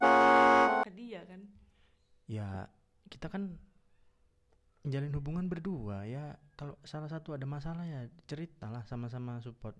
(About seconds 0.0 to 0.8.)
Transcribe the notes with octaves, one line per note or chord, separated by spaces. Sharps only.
A#3 C#4 F4 G#4 F#5
A3 C4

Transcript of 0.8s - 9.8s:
ke dia kan? Ya kita kan menjalin hubungan berdua ya. Kalau salah satu ada masalah ya ceritalah sama-sama support.